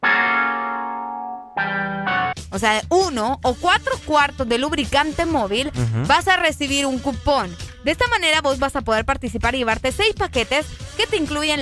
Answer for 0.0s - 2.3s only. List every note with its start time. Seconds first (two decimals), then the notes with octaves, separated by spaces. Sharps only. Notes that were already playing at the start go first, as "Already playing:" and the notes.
0.03 A#3 C#4 F4 F#4 G#4 A4
1.56 E2 G3 G5
2.07 B1 F2 D3 C#5 F#5